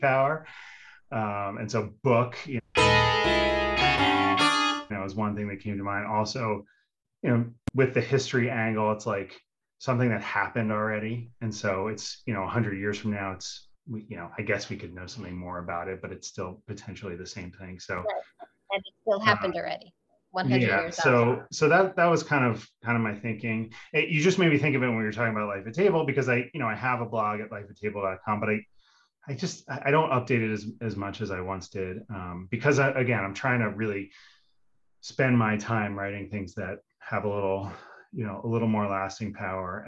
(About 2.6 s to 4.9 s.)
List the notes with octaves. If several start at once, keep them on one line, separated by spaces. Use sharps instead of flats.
D#2 A#2 D#4 G#4 A4 B4 D#5
C2 E4 F4 A6
B2 F#4 G#4 C#5
G2 C#4 G#5 B5
D4 G#4 D5 F6